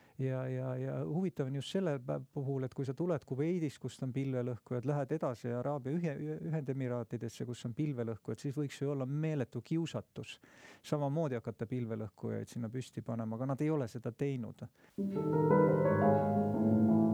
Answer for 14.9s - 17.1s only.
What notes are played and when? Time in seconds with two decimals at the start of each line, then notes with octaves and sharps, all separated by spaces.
14.98 G3
15.15 D#3 A4
15.33 D#3 A#4
15.50 G3 B4
15.67 D#3 C5
15.85 G#2 C#5
16.02 G#3 F5
16.19 G#3
16.36 G#3
16.54 A2
16.71 A2
16.88 E3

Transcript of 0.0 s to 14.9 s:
ja, ja, ja huvitav on just selle puhul, et kui sa tuled Kuveidist, kust on pilvelõhkujad, lähed edasi Araabia ühe, Ühendemiraatidesse, kus on pilvelõhkujad, siis võiks ju olla meeletu kiusatus samamoodi hakata pilvelõhkujaid sinna püsti panema, aga nad ei ole seda teinud.